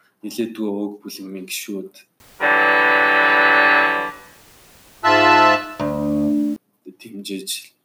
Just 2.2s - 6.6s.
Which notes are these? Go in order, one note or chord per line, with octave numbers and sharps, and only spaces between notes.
D3 E3 F#3 G3 B4
G#2 F4 E5 A5 E6 F#6
D2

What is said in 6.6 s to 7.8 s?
дэмжиж